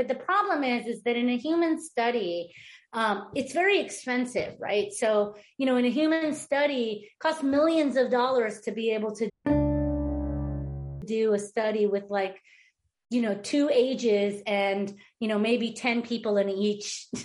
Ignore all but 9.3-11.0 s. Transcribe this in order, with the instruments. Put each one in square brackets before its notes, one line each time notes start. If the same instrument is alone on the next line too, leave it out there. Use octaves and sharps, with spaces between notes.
[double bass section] C#2 [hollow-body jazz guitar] D4